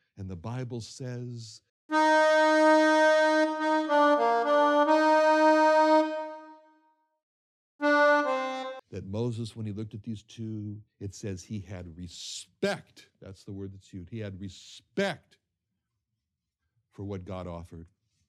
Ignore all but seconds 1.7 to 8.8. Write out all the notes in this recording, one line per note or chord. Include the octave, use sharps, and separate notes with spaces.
D#4
D#4
D4
A#3
D4
D#4
D4
C4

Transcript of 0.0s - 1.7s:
And the Bible says